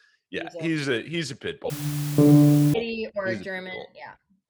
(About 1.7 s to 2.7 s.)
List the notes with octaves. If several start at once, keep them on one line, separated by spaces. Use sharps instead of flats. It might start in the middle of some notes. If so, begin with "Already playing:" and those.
Already playing: D3
D3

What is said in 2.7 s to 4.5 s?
Kitty or He's a a German. pitbull. Yeah.